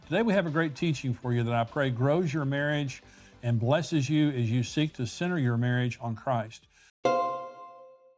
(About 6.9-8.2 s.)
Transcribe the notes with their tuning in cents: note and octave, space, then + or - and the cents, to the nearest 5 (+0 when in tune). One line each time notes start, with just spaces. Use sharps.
C5 +0 F5 +0